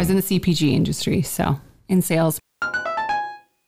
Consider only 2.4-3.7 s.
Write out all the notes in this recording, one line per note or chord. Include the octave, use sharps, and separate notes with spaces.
F6
F#6
E5
A5
G#5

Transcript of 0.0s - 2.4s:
was in the CPG industry, so in sales,